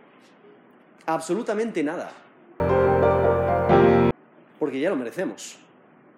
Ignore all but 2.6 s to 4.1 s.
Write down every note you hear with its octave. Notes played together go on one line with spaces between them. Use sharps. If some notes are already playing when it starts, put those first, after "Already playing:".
Already playing: F1 F2 C3 A#4 D5
G4 C5
G4 C5
A#4 D5
A#4 D5
C5 F5
F2 C3 F3 A#3 D5 G5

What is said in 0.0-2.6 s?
Absolutamente nada,